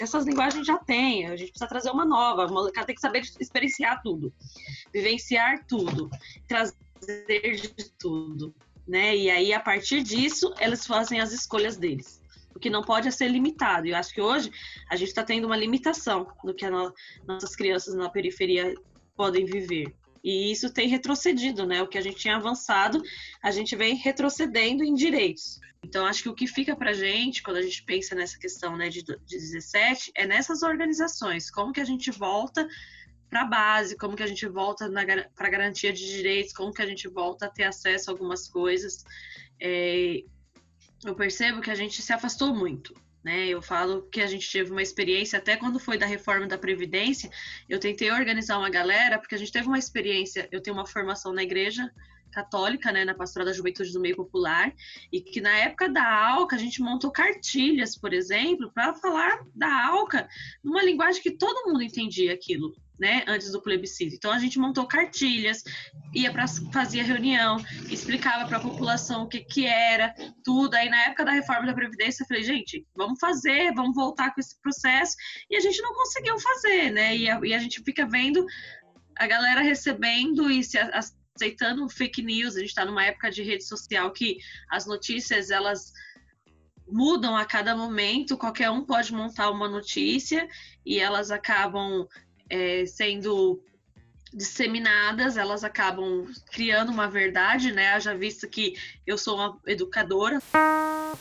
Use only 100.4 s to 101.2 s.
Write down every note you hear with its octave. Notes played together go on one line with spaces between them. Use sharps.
D#4